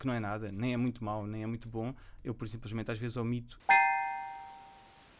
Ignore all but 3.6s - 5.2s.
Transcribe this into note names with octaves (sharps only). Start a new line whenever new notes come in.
G5 A#5 G6 A6 C7 D#7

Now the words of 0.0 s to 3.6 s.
não é nada, nem é muito mau, nem é muito bom, eu por simplesmente às vezes omito